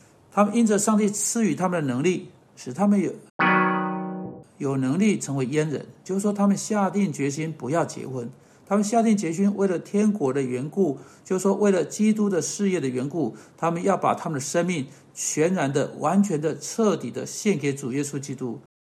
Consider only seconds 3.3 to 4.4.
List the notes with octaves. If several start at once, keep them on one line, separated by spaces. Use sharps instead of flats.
D#3 F#3 B3 F#4 B4 D5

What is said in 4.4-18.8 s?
有能力成为阉人，就是说他们下定决心不要结婚。他们下定决心，为了天国的缘故，就是说，为了基督的事业的缘故，他们要把他们的生命全然的、完全的、彻底的献给主耶稣基督。